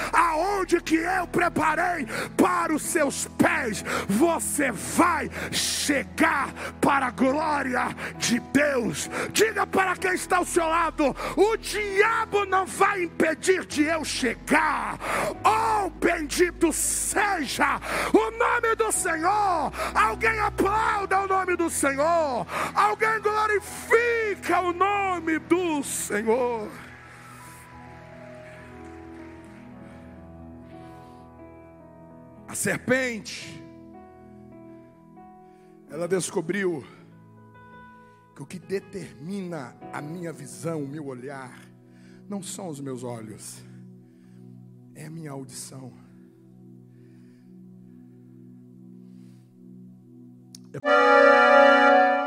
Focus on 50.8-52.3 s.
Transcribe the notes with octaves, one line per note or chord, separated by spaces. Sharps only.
B3 C#4 D5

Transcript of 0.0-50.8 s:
aonde que eu preparei para os seus pés, você vai chegar para a glória de Deus. Diga para quem está ao seu lado: o diabo não vai impedir de eu chegar. Oh, bendito seja o nome do Senhor. Alguém aplauda o nome do Senhor. Alguém glorifica o nome do Senhor. A serpente, ela descobriu que o que determina a minha visão, o meu olhar, não são os meus olhos, é a minha audição. É